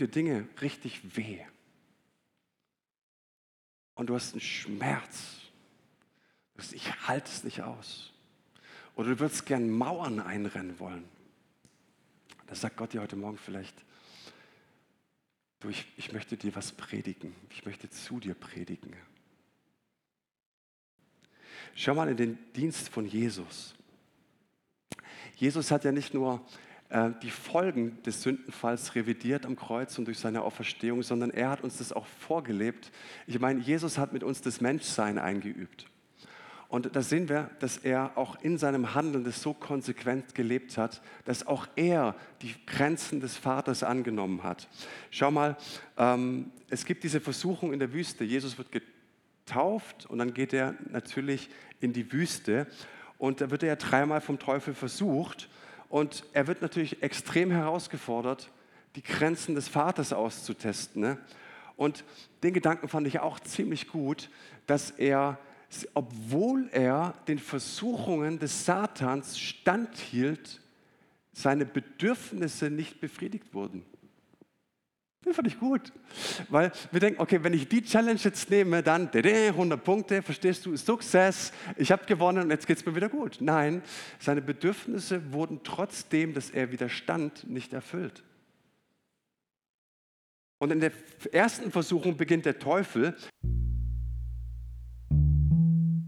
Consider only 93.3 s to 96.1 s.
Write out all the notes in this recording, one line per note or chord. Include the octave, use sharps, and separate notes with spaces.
A#1
D2
E3